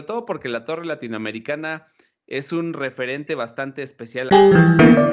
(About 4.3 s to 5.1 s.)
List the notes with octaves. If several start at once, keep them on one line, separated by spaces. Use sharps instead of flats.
G3 G4 G#4
E3 F3
D3 E3 A#3 B3 E4
D5